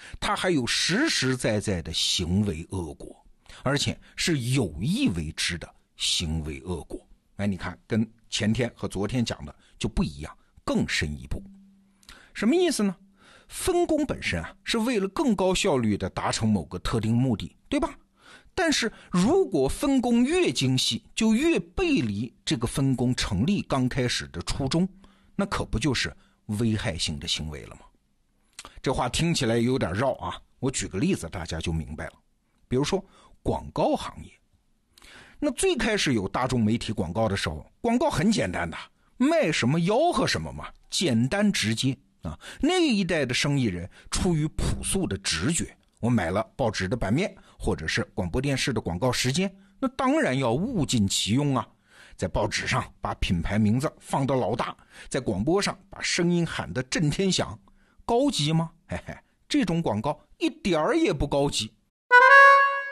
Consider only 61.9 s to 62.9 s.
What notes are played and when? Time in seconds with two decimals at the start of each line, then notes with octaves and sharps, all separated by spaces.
62.12 B4
62.21 C5
62.29 C#5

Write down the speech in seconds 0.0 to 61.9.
他还有实实在在的行为恶果，而且是有意为之的行为恶果。哎，你看，跟前天和昨天讲的就不一样，更深一步。什么意思呢？分工本身啊，是为了更高效率的达成某个特定目的，对吧？但是如果分工越精细，就越背离这个分工成立刚开始的初衷，那可不就是危害性的行为了吗？这话听起来有点绕啊，我举个例子，大家就明白了。比如说广告行业，那最开始有大众媒体广告的时候，广告很简单的，卖什么吆喝什么嘛，简单直接啊。那一代的生意人出于朴素的直觉，我买了报纸的版面或者是广播电视的广告时间，那当然要物尽其用啊，在报纸上把品牌名字放到老大，在广播上把声音喊得震天响。高级吗？嘿嘿，这种广告一点儿也不高级，